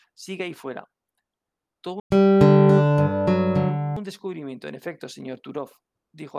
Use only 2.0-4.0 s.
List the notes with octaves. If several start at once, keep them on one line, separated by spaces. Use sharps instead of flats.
G3
D3
D4
G2
F#3
D3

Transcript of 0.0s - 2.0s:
Sigue ahí fuera. Todo